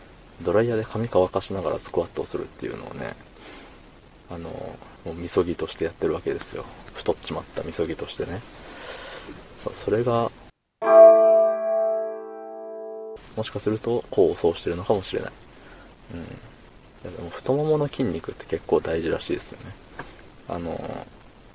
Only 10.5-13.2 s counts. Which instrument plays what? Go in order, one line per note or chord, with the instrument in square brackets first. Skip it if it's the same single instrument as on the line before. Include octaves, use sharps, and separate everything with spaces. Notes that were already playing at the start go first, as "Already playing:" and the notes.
[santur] A3 E4 G4